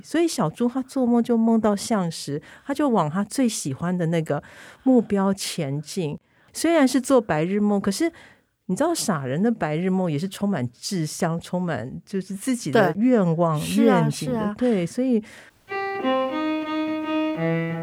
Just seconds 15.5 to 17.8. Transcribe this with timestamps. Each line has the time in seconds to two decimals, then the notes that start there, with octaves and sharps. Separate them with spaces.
15.69 G4
16.02 C4
16.31 D#4
16.65 D#4
17.04 D#4
17.38 E3